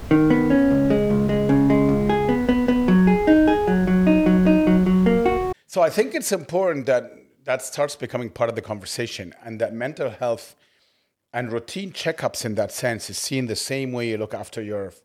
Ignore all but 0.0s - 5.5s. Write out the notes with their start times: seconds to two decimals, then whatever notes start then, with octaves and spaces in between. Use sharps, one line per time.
0.11 D#3
0.30 B3
0.50 C#4
0.70 C#2
0.90 G#3
1.10 C#2
1.29 G#3
1.49 C#3
1.70 G#3
1.89 C#2
2.09 G#4
2.29 B3
2.49 B3
2.68 B3
2.88 F#3
3.07 G#4
3.27 D#4
3.48 G#4
3.67 F#3
3.87 F#3
4.07 D#4
4.26 F#3
4.46 D#4
4.67 F#3
4.86 F#3
5.06 A#3
5.26 F#4